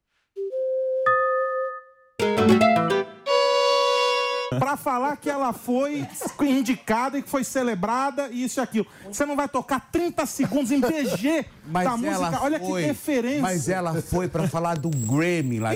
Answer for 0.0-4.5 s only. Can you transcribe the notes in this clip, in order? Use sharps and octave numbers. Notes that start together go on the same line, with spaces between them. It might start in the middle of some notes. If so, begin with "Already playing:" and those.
G4
C5
D#6 A6
G#3 A#4
G2 A3 F#4
G3 C#4 F#4
E5 F5
E3
G3 B3 G4
B4 C#5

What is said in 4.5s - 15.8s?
Pra falar que ela foi indicada e que foi celebrada e isso e aquilo. Você não vai tocar 30 segundos em BG Mas da música. Olha foi, que referência. Mas ela foi pra falar do Grammy lá.